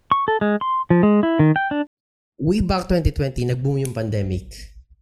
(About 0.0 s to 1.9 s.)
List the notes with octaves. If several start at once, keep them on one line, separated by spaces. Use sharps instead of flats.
C#6
A4
G#3
C6
F3
G#3
E4
D#3
G5
D4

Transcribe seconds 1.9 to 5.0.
way back 2020, nag-boom yung pandemic.